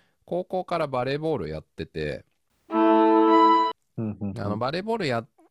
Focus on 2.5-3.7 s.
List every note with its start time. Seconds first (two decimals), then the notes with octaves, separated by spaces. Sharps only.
2.71 A3 E4
3.30 B5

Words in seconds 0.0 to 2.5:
高校からバレーボールやってて、